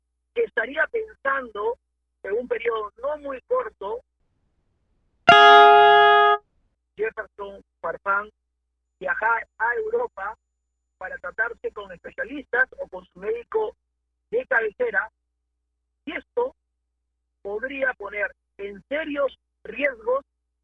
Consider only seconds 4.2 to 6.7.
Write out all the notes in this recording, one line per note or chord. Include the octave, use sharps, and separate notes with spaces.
G#4 F5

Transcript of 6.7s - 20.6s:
Jefferson Farfán, viajar a Europa para tratarse con especialistas o con su médico de cabecera, y esto podría poner en serios riesgos